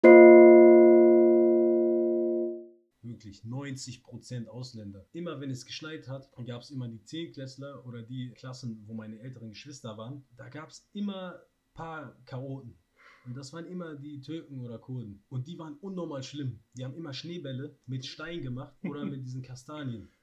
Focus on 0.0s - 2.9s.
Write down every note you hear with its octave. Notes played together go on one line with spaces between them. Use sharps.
A#3 F4 C5 D#5 C7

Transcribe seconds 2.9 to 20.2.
Wirklich 90% Ausländer. Immer wenn es geschneit hat, gab es immer die Zehntklässler oder die Klassen, wo meine älteren Geschwister waren. Da gab es immer ein paar Chaoten. Und das waren immer die Türken oder Kurden. Und die waren unnormal schlimm. Die haben immer Schneebälle mit Stein gemacht oder mit diesen Kastanien.